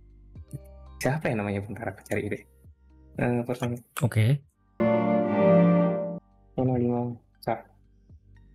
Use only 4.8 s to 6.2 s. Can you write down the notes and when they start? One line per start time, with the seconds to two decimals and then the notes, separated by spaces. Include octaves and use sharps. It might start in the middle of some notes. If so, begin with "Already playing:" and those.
Already playing: A#2 F#3 A3 D4 F4
5.24 G#2 F3 A#3 D4 G4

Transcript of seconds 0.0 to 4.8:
Siapa ya namanya? Bentar aku cari deh. Eh, person Oke